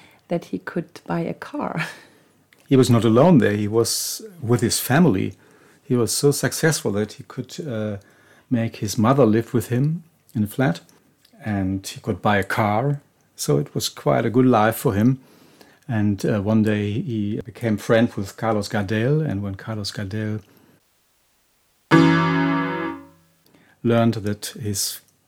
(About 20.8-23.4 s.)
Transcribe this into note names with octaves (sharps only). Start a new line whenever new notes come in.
F#2 E3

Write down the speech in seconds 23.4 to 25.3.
learned that his